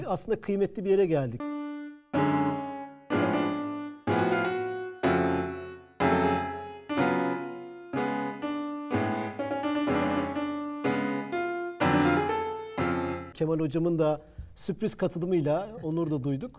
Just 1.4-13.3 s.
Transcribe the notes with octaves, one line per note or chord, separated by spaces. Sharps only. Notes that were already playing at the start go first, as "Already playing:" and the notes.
Already playing: D4
F#2 D3 G#3 C#4
A2 F3 G#3 B3 D4
C#4
D4
A2 F3 B3 G#4
F#4
F4
F#4
F2 C#3 F3 A3 F#4
F2 C#3 F#3 A3 G#4
A4
G#4
D4
C#3 F#3 B3 F4
C#3 G#3 B3
D4
A2 G#3 B3
C#4
C#4
D4
D4
F2 C#3 G#3 B3 C#4
D4
C#4
D4
C#4
D4
C#3 G#3 B3
F4
F2 D3 F#3 B3 D4
D4
F4
G#4
A4
F2 C#3 F3